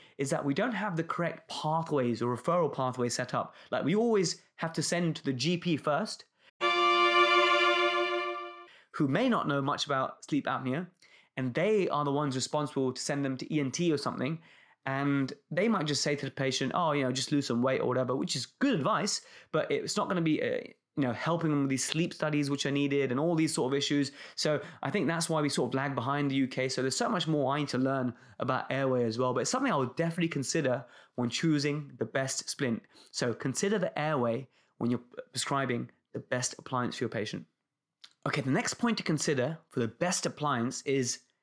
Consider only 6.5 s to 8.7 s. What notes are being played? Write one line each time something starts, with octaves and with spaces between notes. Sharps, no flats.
F4 D5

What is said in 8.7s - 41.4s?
who may not know much about sleep apnea, and they are the ones responsible to send them to ENT or something. And they might just say to the patient, "Oh, you know, just lose some weight or whatever," which is good advice, but it's not going to be, uh, you know, helping them with these sleep studies which are needed and all these sort of issues. So I think that's why we sort of lag behind the UK. So there's so much more I need to learn about airway as well. But it's something I would definitely consider when choosing the best splint. So consider the airway when you're prescribing the best appliance for your patient. Okay, the next point to consider for the best appliance is